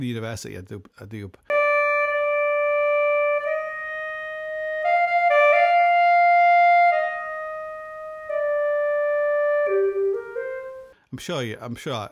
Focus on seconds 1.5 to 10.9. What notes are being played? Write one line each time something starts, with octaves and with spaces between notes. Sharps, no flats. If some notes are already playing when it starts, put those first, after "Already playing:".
Already playing: D5
D5
D5
D#5
F5
F5
D5
F5
D#5
D5
G4
G4
A#4
C5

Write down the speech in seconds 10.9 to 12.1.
I'm sure you, I'm sure,